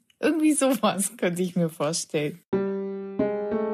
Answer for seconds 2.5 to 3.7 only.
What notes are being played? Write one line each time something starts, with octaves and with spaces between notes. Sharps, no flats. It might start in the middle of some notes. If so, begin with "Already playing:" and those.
G3
G#3
A3